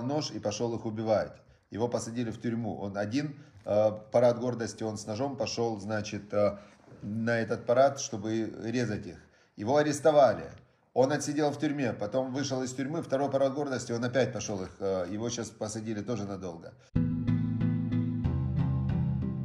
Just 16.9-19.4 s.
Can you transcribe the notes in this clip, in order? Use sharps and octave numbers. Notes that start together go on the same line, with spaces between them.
A2 E3 B3
A2 E3 B3
A2 E3 B3
A2 E3 B3
E2 C3 E3 G3
E2 C3 E3 G3
E2 C3 E3 G3
C3 E3 G3